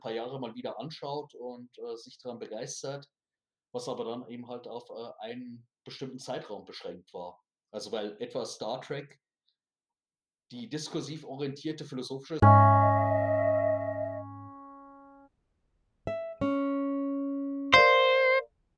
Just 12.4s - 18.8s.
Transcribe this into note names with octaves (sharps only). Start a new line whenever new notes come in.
G#2 C#4 D#5 E5
E5
C#4
A#4 C5 D5 F5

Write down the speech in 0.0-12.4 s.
paar Jahre mal wieder anschaut und äh, sich daran begeistert, was aber dann eben halt auf äh, einen bestimmten Zeitraum beschränkt war. Also weil etwa Star Trek, die diskursiv orientierte philosophische